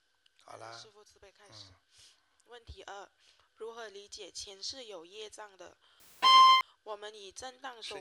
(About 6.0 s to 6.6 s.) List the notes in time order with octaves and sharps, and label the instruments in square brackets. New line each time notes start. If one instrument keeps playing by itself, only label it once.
[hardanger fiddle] C6